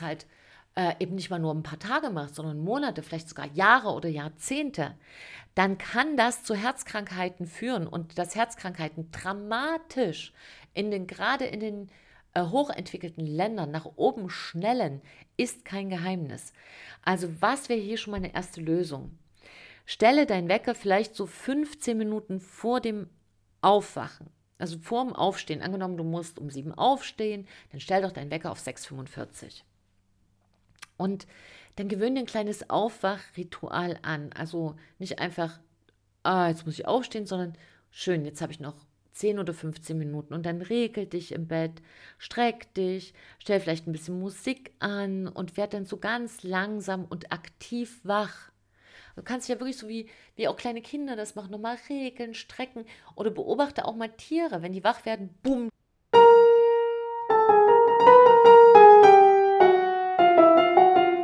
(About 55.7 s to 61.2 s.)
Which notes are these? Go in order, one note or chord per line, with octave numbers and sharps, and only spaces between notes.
A#4 A#5
A4 A5
G#4 G#5
A#4 A#5
A#4 A#5
A#5
B4 B5
A#4 A#5
A#4 A#5
G#4 G#5
G4 G5
F#4 F#5
F4 F5
E4 E5
F4 F5
F#4 F#5
F4 F5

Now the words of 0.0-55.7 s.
halt äh, eben nicht mal nur ein paar Tage macht, sondern Monate, vielleicht sogar Jahre oder Jahrzehnte, dann kann das zu Herzkrankheiten führen und dass Herzkrankheiten dramatisch in den, gerade in den äh, hochentwickelten Ländern nach oben schnellen, ist kein Geheimnis. Also was wäre hier schon mal eine erste Lösung? Stelle dein Wecker vielleicht so 15 Minuten vor dem Aufwachen. Also vor dem Aufstehen. Angenommen, du musst um 7 aufstehen, dann stell doch deinen Wecker auf 6,45. Und dann gewöhne ein kleines Aufwachritual an. Also nicht einfach, ah, jetzt muss ich aufstehen, sondern schön, jetzt habe ich noch 10 oder 15 Minuten und dann regel dich im Bett, streck dich, stell vielleicht ein bisschen Musik an und werd dann so ganz langsam und aktiv wach. Du kannst ja wirklich so wie, wie auch kleine Kinder das machen, nochmal regeln, strecken oder beobachte auch mal Tiere. Wenn die wach werden, bumm,